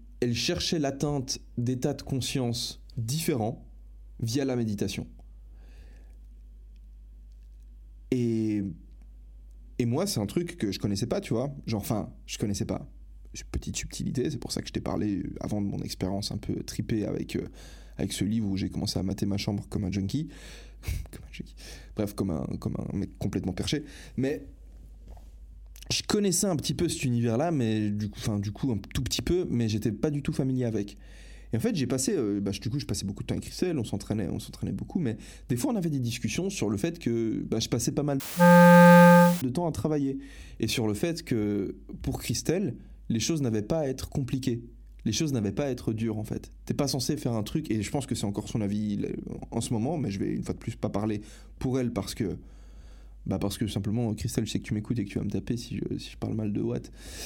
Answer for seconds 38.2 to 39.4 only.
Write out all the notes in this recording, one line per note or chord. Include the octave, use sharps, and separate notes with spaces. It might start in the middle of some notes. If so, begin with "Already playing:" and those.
F3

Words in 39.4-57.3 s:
de temps à travailler et sur le fait que pour Christelle, les choses n'avaient pas à être compliquées. Les choses n'avaient pas à être dures en fait. T'es pas censé faire un truc, et je pense que c'est encore son avis en ce moment, mais je vais une fois de plus pas parler pour elle parce que bah parce que simplement, Christelle, je sais que tu m'écoutes et que tu vas me taper si je, si je parle mal de Watt.